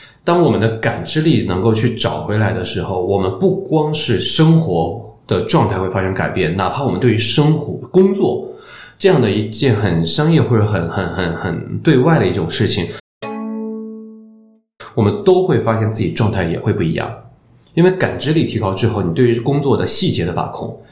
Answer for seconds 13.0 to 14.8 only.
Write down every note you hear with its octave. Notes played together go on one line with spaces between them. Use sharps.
A3 C#4